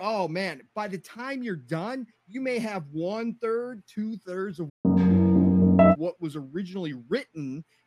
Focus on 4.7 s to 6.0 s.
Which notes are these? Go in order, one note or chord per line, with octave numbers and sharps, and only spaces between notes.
F#2
E3
F#2
F#2
E5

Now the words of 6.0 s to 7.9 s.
what was originally written,